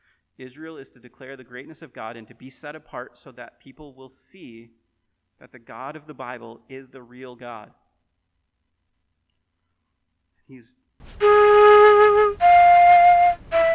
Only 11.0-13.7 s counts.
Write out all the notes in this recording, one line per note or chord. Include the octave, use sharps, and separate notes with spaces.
G#4
F5
E5